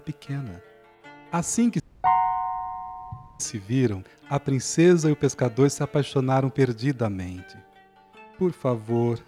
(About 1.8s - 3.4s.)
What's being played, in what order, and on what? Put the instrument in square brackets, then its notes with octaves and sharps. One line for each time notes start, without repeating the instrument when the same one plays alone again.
[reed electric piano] F#5 A#5 C6